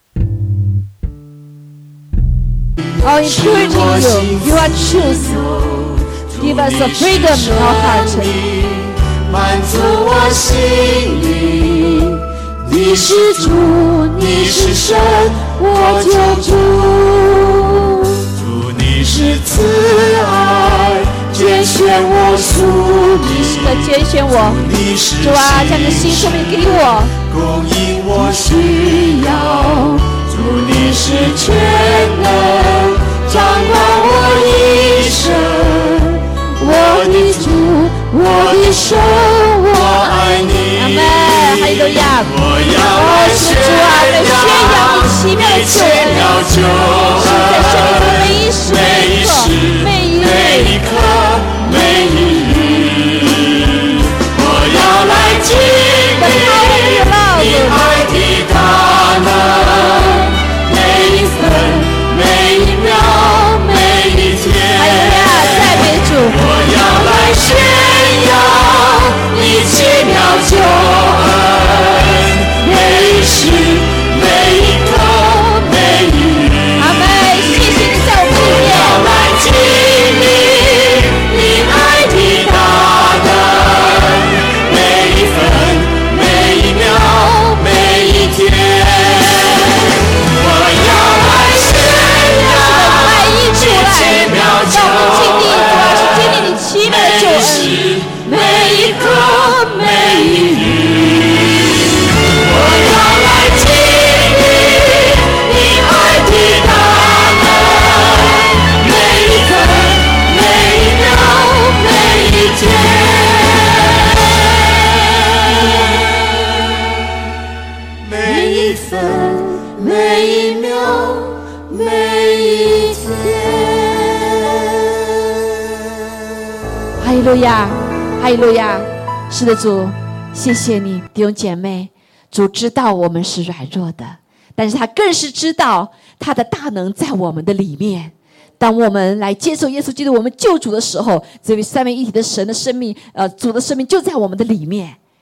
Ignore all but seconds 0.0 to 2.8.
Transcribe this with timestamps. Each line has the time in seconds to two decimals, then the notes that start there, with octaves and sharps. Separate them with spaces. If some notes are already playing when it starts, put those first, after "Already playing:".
0.16 A1 G2
1.03 D3
2.13 D#1 B1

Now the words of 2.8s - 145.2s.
Our encouraging you, you are truth. Give us a freedom in our heart. 满足我心灵，你是主，你是神，我救主。主你是慈爱，拣选我属你。是的，拣选我。主啊，将你的心说明给我。供应我需要，主你是全能，掌管我一生。我的主，我的神，我爱你。阿门，哈利路亚。我要宣扬你奇妙救恩，每一时每一刻炫耀你奇妙救恩，没事。哈利路亚！是的，主，谢谢你，弟兄姐妹。主知道我们是软弱的，但是他更是知道他的大能在我们的里面。当我们来接受耶稣基督我们救主的时候，这位三位一体的神的生命，呃，主的生命就在我们的里面。